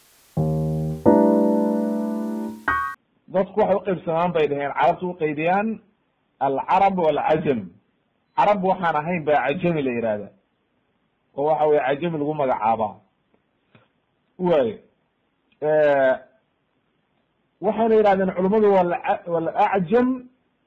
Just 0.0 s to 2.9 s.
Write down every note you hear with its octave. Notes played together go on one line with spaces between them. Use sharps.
D#2
G3 A3 D4 E4 B4 A#5
C#6 D#6 F#6 G6 A#6